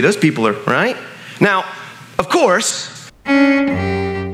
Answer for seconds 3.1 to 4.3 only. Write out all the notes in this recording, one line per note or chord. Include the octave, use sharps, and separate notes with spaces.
C#4 D4
F#2 G4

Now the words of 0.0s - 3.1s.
Those people are, right? Now, of course,